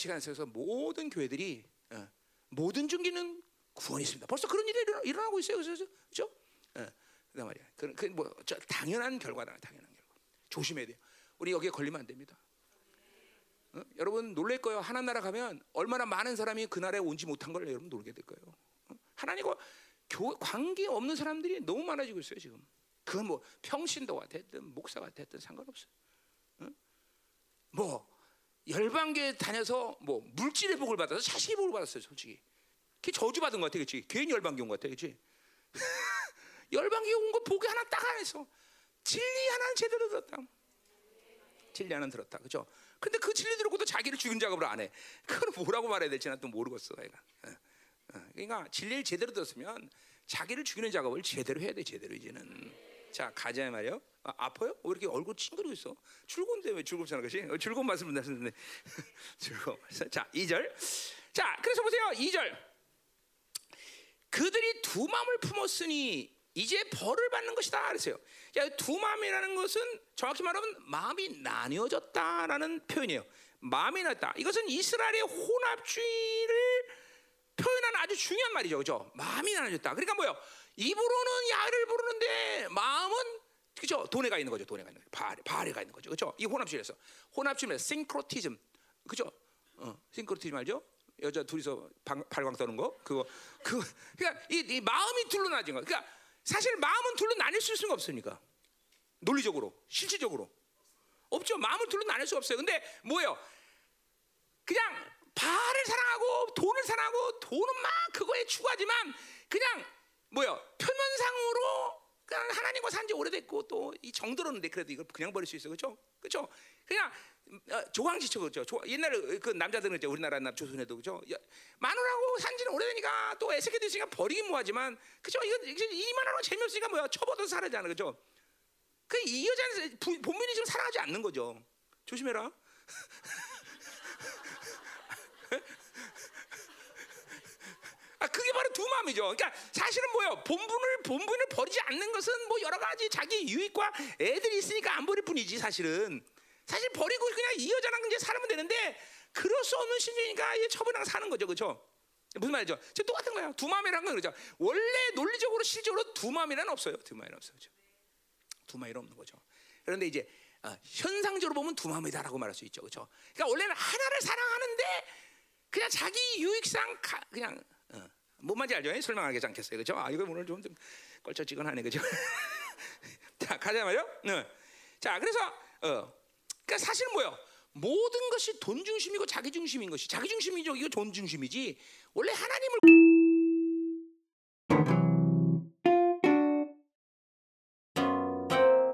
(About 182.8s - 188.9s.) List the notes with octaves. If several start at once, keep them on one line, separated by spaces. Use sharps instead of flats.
E4 E7
E2 A2 D3 D#3 B3
C3 E3 F#3
F4
D4 F#4
F#2 B3 F4
A#3 C4 D#5 E5 F#5 G5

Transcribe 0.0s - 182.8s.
시간 속에서 모든 교회들이 어, 모든 중기는 구원이 있습니다. 벌써 그런 일이 일어나, 일어나고 있어요. 그렇죠? 어, 그단 말이야. 그, 그뭐 당연한 결과다. 당연한 결과. 조심해야 돼요. 우리 여기에 걸리면 안 됩니다. 어? 여러분 놀랄 거예요. 하나님 나라 가면 얼마나 많은 사람이 그날에 온지 못한 걸 여러분 놀게 될 거예요. 어? 하나님과 교 관계 없는 사람들이 너무 많아지고 있어요 지금. 그건 뭐 평신도가 됐든 목사가 됐든 상관없어요. 어? 뭐 열방교회 다녀서 뭐 물질의 복을 받아서 자식의 복을 받았어요 솔직히. 그게 저주 받은 것 같아, 그렇지? 괜히 열방교 온것 같아, 그렇지? 열방교 온거 복이 하나 딱 안에서 진리 하나는 제대로 들었다. 진리 하나는 들었다, 그렇죠? 근데 그 진리 들었고도 자기를 죽인 작업을 안 해. 그건 뭐라고 말해야 될지 난또 모르겠어, 내가. 어, 어. 그러니까 진리를 제대로 들었으면 자기를 죽이는 작업을 제대로 해야 돼, 제대로 이제는. 자, 가자 말이요. 아, 아파요? 왜 이렇게 얼굴 찡그리고 있어? 즐거운데 왜 즐겁잖아, 그렇지? 어, 즐거운 말씀을 하셨는데 즐거워. 자, 2절. 자, 그래서 보세요, 2절. 그들이 두 마음을 품었으니 이제 벌을 받는 것이다 그랬어요. 두 마음이라는 것은 정확히 말하면 마음이 나뉘어졌다라는 표현이에요. 마음이 나다. 이것은 이스라엘의 혼합주의를 표현하는 아주 중요한 말이죠, 그죠? 마음이 나눠졌다. 그러니까 뭐요? 입으로는 야를 부르는데 마음은 그죠? 돈에 가 있는 거죠. 돈에 가 있는 거죠. 바알에, 바알에 가 있는 거죠. 그죠? 이 혼합주의에서 혼합주의는 싱크로티즘, 그죠? 어, 싱크로티즘 알죠? 여자 둘이서 방, 발광 떠는 거 그거 그 그러니까 이, 이, 마음이 둘로 나진 거. 그러니까 사실 마음은 둘로 나뉠 수가 없습니까? 논리적으로, 실질적으로 없죠. 마음을 둘로 나눌 수가 없어요. 근데 뭐예요? 그냥 바를 사랑하고 돈을 사랑하고 돈은 막 그거에 추구하지만 그냥 뭐요? 표면상으로 그냥 하나님과 산지 오래됐고 또이 정들었는데 그래도 이걸 그냥 버릴 수 있어, 그렇죠? 그렇죠? 그냥 어, 조광지처 그렇죠. 옛날에 그 남자들은 이제 우리나라 나 조선에도 그죠. 마누라고 산지는 오래되니까 또 애새끼도 있으니까 버리긴 뭐하지만 그죠. 이거 이 마누라가 재미없으니까 뭐야 쳐버도 살아잖아, 그죠? 그이 여자는 본민이 지금 사랑하지 않는 거죠. 조심해라. 아, 그게 바로 두 마음이죠. 그러니까 사실은 뭐예요? 본분을 본분을 버리지 않는 것은 뭐 여러 가지 자기 유익과 애들이 있으니까 안 버릴 뿐이지 사실은. 사실 버리고 그냥 이 여자랑 이제 살면 되는데 그럴 수 없는 신이니까 이 처분랑 사는 거죠, 그렇죠? 무슨 말이죠? 저 똑같은 거야. 두 마음이라는 건 그렇죠. 원래 논리적으로 실적으로 두 마음이란 없어요. 두 마음이 없어요? 두 마음이 없는 거죠. 그런데 이제 어, 현상적으로 보면 두 마음이다라고 말할 수 있죠, 그렇죠? 그러니까 원래는 하나를 사랑하는데 그냥 자기 유익상 가, 그냥 어, 뭔 말인지 알죠? 설명하지 않겠어요, 그렇죠? 아 이거 오늘 좀, 좀 껄쩍지근하네, 그렇죠? 자 가자 말이요. 네. 자 그래서 어. 그러니까 사실은 뭐요? 모든 것이 돈 중심이고 자기 중심인 것이 자기 중심이죠. 이거 돈 중심이지. 원래 하나님을